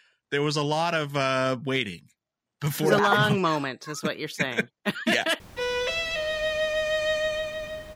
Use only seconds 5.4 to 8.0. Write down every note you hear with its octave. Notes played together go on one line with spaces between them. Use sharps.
B4
E5
D#5